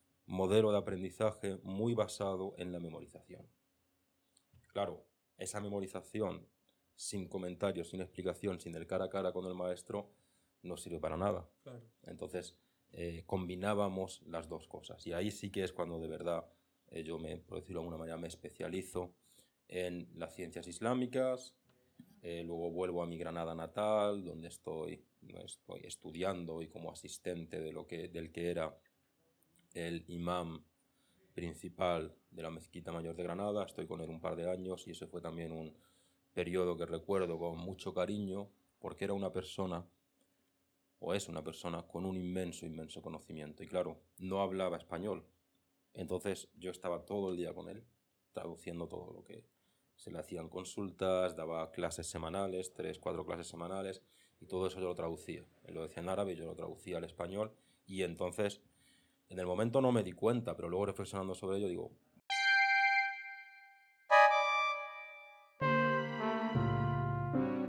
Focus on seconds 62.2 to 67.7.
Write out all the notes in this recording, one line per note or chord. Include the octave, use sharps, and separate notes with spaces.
G5 C7 D7
D5 D#5 G#5 B5
D6
D3 A#3 G4 C5 B5
A3
C2 A2 C#3 F4
G3 C4 D4 F#4 C#5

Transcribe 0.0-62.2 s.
modelo de aprendizaje muy basado en la memorización. Claro, esa memorización sin comentarios, sin explicación, sin el cara a cara con el maestro, no sirve para nada. Entonces, eh, combinábamos las dos cosas. Y ahí sí que es cuando de verdad eh, yo me, por decirlo de alguna manera, me especializo en las ciencias islámicas. Eh, luego vuelvo a mi Granada natal, donde estoy, estoy estudiando y como asistente de lo que, del que era el imam principal de la Mezquita Mayor de Granada, estoy con él un par de años y ese fue también un periodo que recuerdo con mucho cariño porque era una persona, o es una persona, con un inmenso, inmenso conocimiento. Y claro, no hablaba español. Entonces yo estaba todo el día con él, traduciendo todo lo que se le hacían consultas, daba clases semanales, tres, cuatro clases semanales, y todo eso yo lo traducía. Él lo decía en árabe, yo lo traducía al español, y entonces en el momento no me di cuenta, pero luego reflexionando sobre ello digo,